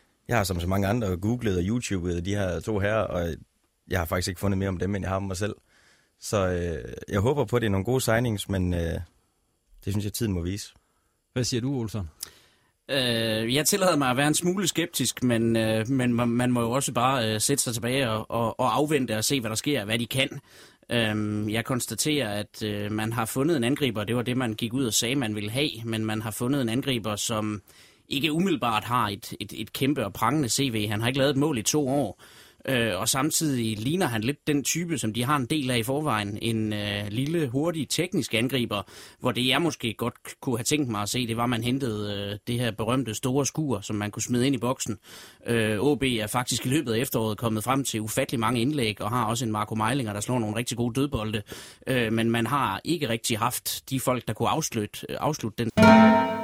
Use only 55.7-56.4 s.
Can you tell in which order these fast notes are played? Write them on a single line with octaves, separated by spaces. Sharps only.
A3 A#4 C4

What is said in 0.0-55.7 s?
jeg har som så mange andre googlet og YouTubet de her to herrer, og jeg har faktisk ikke fundet mere om dem, end jeg har om mig selv. Så øh, jeg håber på, at det er nogle gode signings, men øh, det synes jeg, tiden må vise. Hvad siger du, Olsen? Øh, jeg tillader mig at være en smule skeptisk, men, øh, men man, man må jo også bare øh, sætte sig tilbage og, og, og afvente og se, hvad der sker, hvad de kan. Øh, jeg konstaterer, at øh, man har fundet en angriber, det var det, man gik ud og sagde, man ville have, men man har fundet en angriber, som ikke umiddelbart har et, et, et kæmpe og prangende CV. Han har ikke lavet et mål i to år. Øh, og samtidig ligner han lidt den type, som de har en del af i forvejen. En øh, lille, hurtig, teknisk angriber, hvor det jeg måske godt kunne have tænkt mig at se, det var, at man hentede øh, det her berømte store skur, som man kunne smide ind i boksen. Øh, OB er faktisk i løbet af efteråret kommet frem til ufattelig mange indlæg, og har også en Marco Meilinger, der slår nogle rigtig gode dødbolde. Øh, men man har ikke rigtig haft de folk, der kunne afslutte, øh, afslutte den